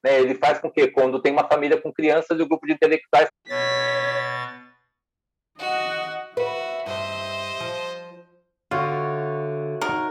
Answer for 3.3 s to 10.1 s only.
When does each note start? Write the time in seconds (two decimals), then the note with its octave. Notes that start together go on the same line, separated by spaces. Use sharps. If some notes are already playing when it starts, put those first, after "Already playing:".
3.50 B2 C#5 A6 B6
5.59 F#4 D#5 F#5
6.37 F#4 B4 E5
6.86 G2 C5 D#5
7.60 F3
8.71 D3 F4 F#4 C#5 E5
9.81 D#4 A#4 C#5 F#5